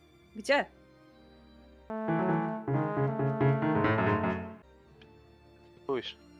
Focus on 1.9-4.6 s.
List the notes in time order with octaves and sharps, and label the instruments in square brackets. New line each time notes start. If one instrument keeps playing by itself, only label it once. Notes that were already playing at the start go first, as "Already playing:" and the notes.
Already playing: [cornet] A3
[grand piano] E3
F#3
E3
C#3
[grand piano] D#3 [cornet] G#3
[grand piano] C#3
[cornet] A3
[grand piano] C#3
C#3
D#3
G#2
A2
F#2
G#2
F#2